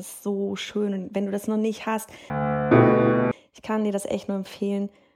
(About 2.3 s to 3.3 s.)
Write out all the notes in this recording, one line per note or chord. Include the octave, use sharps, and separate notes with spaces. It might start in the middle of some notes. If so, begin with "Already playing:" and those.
Already playing: D2
B2 A3 E4 G4